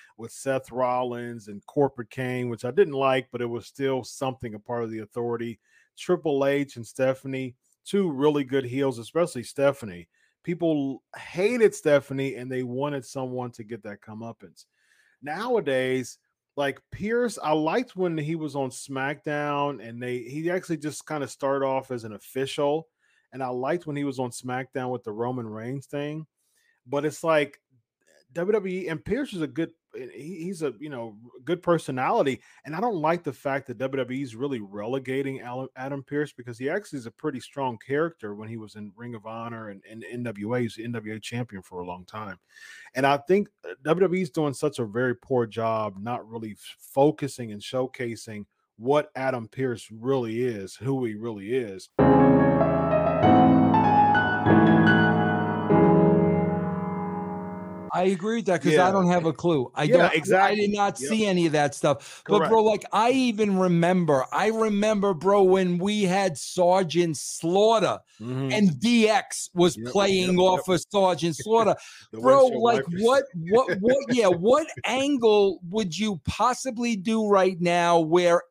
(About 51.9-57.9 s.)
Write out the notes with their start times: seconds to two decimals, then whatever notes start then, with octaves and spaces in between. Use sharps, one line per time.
51.99 E2 C#3 G#3 C4 C#5
52.20 C#5
52.39 C#5
52.61 E5
52.91 D#5
53.06 E5
53.22 G#2 E3 A3 C4 F#5
53.74 A5
53.84 G#5
54.14 F#6
54.45 G#2 E3 A3 G#6
54.67 G#6
54.87 F#6
55.70 F#2 E3 G#3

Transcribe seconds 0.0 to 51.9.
with Seth Rollins and Corporate Kane, which I didn't like, but it was still something a part of the authority. Triple H and Stephanie, two really good heels, especially Stephanie. People hated Stephanie and they wanted someone to get that comeuppance. nowadays, like Pearce, I liked when he was on SmackDown and they he actually just kind of started off as an official. And I liked when he was on SmackDown with the Roman Reigns thing. But it's like WWE and Pearce is a good he's a you know good personality, and I don't like the fact that WWE is really relegating Adam Pearce because he actually is a pretty strong character when he was in Ring of Honor and, and NWA. He's the NWA champion for a long time, and I think uh, WWE is doing such a very poor job not really focusing and showcasing what Adam Pearce really is, who he really is.